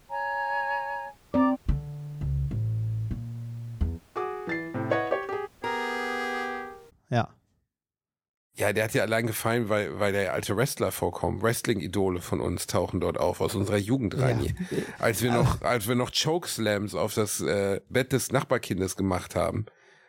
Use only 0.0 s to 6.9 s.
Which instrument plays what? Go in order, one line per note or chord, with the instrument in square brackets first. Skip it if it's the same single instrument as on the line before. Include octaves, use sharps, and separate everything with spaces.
[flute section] C#5 G#5 A#5
[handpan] C4 D5 [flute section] A#5 D6
[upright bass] D3
C#2
A1
A#2
E2
[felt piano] F#4 G#4 D6 D#6
E3 A6 C7
A2 C3
E4 B4 C#5 D#5 F#5
G4 C#5
G4 G#4
[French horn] B3 [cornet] G4 [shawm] G#4 [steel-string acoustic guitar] A#4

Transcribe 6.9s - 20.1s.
Ja. Ja, der hat dir allein gefallen, weil, weil der alte Wrestler vorkommt. Wrestling-Idole von uns tauchen dort auf, aus unserer Jugend rein. Ja. Als wir noch, als wir noch Chokeslams auf das äh, Bett des Nachbarkindes gemacht haben.